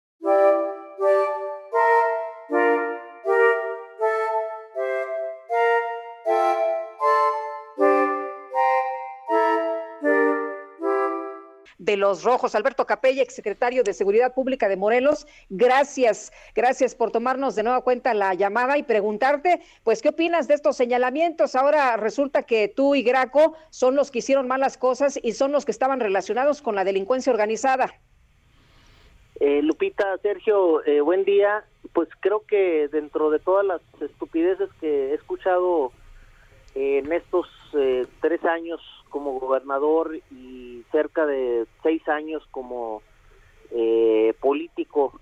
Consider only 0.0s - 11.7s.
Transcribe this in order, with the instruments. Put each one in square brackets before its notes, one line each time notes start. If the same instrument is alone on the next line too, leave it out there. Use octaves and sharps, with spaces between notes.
[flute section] E4 G4 D5 G5
G4 D5 A5
A#4 E5 A5 C6
D4 F4 A#4
G4 A#4 E5
A4 E5 A5
G4 C5 E5
A#4 F5 A#5
F4 A4 E5 G5
A4 D5 A5 C6
D4 G4 C5
C5 G5 A#5
E4 A4 E5 A#5
D4 G4 A#4
E4 G4 C5